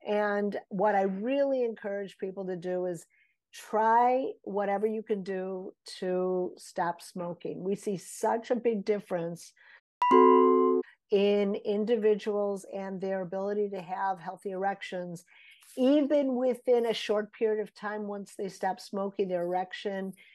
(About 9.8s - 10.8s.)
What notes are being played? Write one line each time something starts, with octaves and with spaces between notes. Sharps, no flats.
B5
C4 F#4 A4 C6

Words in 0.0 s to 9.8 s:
And what I really encourage people to do is try whatever you can do to stop smoking. We see such a big difference